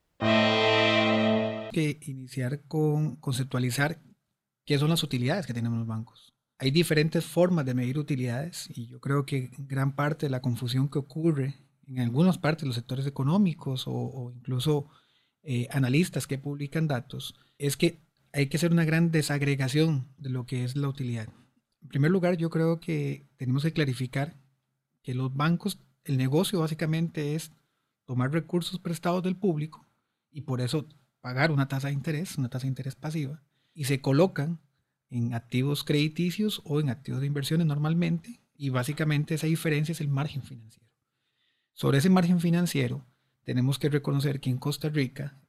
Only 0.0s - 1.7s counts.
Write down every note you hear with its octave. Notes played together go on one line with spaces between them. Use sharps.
A2 C4 D#5 E5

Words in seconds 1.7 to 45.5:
que iniciar con conceptualizar qué son las utilidades que tenemos los bancos. Hay diferentes formas de medir utilidades y yo creo que gran parte de la confusión que ocurre en algunas partes de los sectores económicos o, incluso eh, analistas que publican datos es que hay que hacer una gran desagregación de lo que es la utilidad. En primer lugar, yo creo que tenemos que clarificar que los bancos, el negocio básicamente es tomar recursos prestados del público y por eso pagar una tasa de interés, una tasa de interés pasiva, y se colocan en activos crediticios o en activos de inversiones normalmente, y básicamente esa diferencia es el margen financiero. Sobre ese margen financiero tenemos que reconocer que en Costa Rica